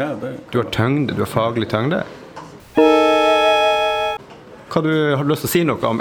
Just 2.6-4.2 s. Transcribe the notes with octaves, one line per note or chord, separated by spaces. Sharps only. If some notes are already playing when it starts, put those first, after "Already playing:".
D#4 A4 A#4 D#5 G#5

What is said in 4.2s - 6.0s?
Hva du, har lyst til å si noe om?